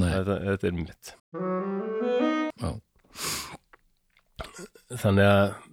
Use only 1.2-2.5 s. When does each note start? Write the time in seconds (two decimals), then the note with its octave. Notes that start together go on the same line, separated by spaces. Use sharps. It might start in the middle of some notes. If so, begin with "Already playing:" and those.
1.34 E3
1.39 F#3
1.60 G3
1.80 A3
2.01 B3
2.21 D#4